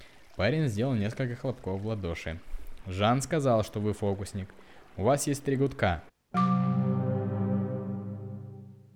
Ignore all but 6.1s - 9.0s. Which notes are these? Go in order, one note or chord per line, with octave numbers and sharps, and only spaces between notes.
G#2 C3 F#3 G3 D6